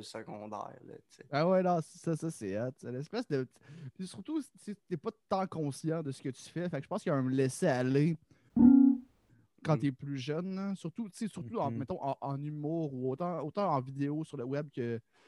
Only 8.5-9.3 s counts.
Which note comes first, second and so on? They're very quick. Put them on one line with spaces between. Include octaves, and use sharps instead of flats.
A#3 D4 B3 C#4